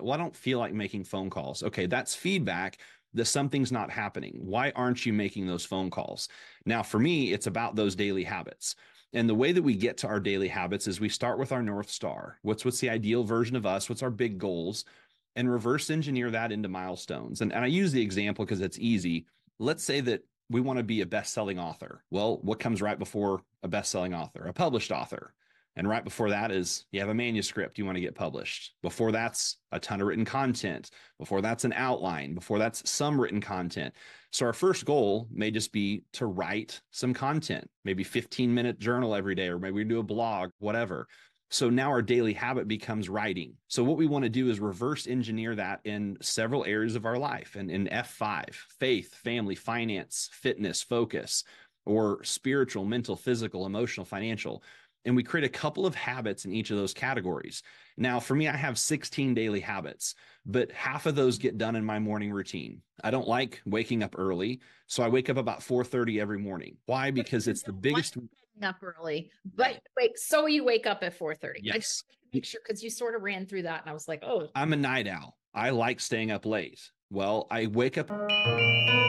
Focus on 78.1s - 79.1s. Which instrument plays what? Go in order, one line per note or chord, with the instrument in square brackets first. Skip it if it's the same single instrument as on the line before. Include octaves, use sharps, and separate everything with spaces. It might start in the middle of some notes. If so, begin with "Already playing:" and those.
Already playing: [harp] G#3
[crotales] D#7 F#7
[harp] A#2
[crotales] D7 F7
[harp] B3 [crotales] D#7 F#7